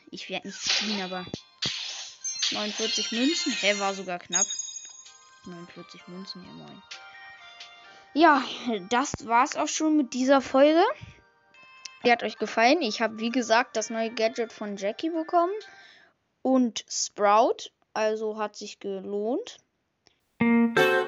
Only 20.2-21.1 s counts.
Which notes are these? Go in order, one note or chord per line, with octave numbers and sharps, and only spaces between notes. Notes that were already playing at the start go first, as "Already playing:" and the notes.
A#3
C4 F#4 A4 C5 G6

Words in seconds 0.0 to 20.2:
ich werde nicht ziehen, aber 49 Münzen. Hä, war sogar knapp. 49 Münzen, ja moin. Ja, das war's auch schon mit dieser Folge. Die hat euch gefallen. Ich habe, wie gesagt, das neue Gadget von Jackie bekommen. Und Sprout. Also hat sich gelohnt.